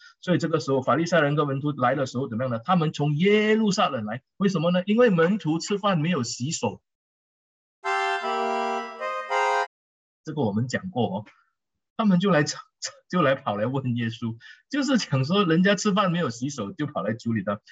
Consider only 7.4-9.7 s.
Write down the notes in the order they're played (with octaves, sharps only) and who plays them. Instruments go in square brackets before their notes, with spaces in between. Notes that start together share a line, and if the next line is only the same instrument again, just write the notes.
[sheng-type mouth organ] G4 F5 A5 C6 E6 G6
A#3 G4 E5 B5
C5 D#5
G#4 C5 F5 G5 A#5 B5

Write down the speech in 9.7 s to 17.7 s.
这个我们讲过哦。他们就来就来跑来问耶稣，就是讲说人家吃饭没有洗手，就跑来处理的。